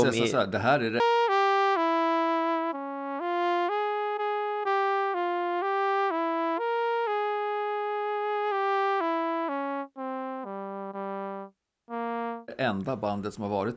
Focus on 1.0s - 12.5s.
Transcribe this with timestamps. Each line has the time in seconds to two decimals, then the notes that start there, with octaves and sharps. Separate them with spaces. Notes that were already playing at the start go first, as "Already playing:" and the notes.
Already playing: A#4
1.29 G4
1.77 E4
2.73 C#4
3.21 F4
3.69 G#4
4.18 G#4
4.66 G4
5.15 F4
5.62 G4
6.11 E4
6.59 A#4
7.08 G#4
8.52 G4
9.01 E4
9.49 C#4
9.98 C4
10.45 G3
10.94 G3
11.91 A#3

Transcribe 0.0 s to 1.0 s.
De säga är- så här, det här är det